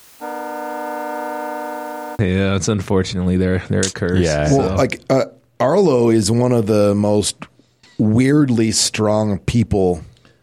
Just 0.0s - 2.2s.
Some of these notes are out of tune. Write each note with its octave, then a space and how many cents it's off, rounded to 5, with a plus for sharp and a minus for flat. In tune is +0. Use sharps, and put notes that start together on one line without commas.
B3 -15 D4 +40 A#4 +0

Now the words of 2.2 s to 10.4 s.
Yeah. It's unfortunately there there occurs. Yeah. So- Well, uh, Arlo is one of the most weirdly strong people